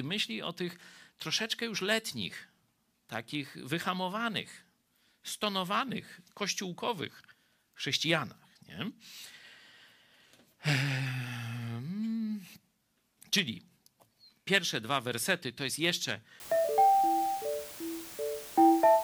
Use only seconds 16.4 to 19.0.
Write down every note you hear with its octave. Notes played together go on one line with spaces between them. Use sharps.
E5
A4 D5
G5
E4
A4 D5
E4
A4 D5
E4 G5
E5 A5